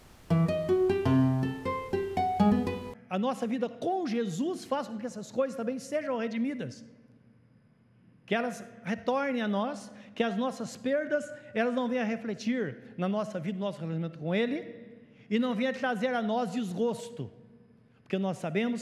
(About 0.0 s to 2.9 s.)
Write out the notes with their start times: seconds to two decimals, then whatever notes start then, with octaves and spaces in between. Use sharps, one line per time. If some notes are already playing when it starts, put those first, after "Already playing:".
0.30 E3
0.48 D#5
0.69 F#4
0.89 G4
1.05 C3
1.43 A4
1.65 C5
1.93 G4
2.17 F#5
2.40 G#3
2.51 B3
2.67 B4